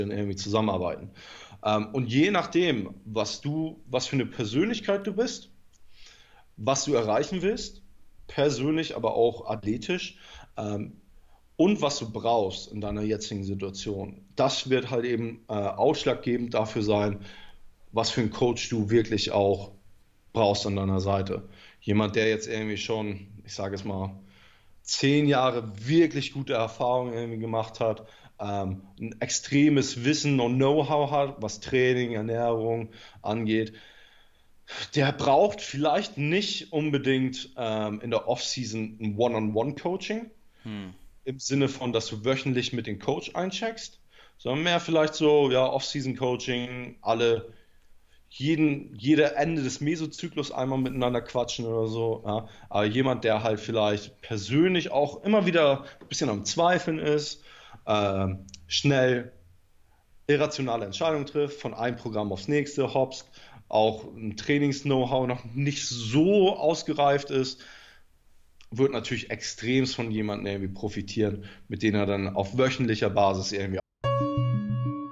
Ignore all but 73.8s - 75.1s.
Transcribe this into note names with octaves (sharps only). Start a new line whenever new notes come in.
B2 C#5
D4
B2
G#3
B2
D4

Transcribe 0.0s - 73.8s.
dann irgendwie zusammenarbeiten. Ähm, und je nachdem, was du, was für eine Persönlichkeit du bist, was du erreichen willst, persönlich, aber auch athletisch, ähm, und was du brauchst in deiner jetzigen Situation, das wird halt eben äh, ausschlaggebend dafür sein, was für einen Coach du wirklich auch brauchst an deiner Seite. Jemand, der jetzt irgendwie schon, ich sage es mal, zehn Jahre wirklich gute Erfahrungen gemacht hat, ähm, ein extremes Wissen und Know-how hat, was Training, Ernährung angeht, der braucht vielleicht nicht unbedingt ähm, in der Offseason ein One-on-One-Coaching, hm. im Sinne von, dass du wöchentlich mit dem Coach eincheckst, sondern mehr vielleicht so, ja, Off-Season-Coaching, alle jeden, jeder Ende des Mesozyklus einmal miteinander quatschen oder so. Ja. Aber jemand, der halt vielleicht persönlich auch immer wieder ein bisschen am Zweifeln ist, äh, schnell irrationale Entscheidungen trifft, von einem Programm aufs nächste hopst, auch ein Trainings-Know-how noch nicht so ausgereift ist, wird natürlich extremst von jemandem irgendwie profitieren, mit dem er dann auf wöchentlicher Basis irgendwie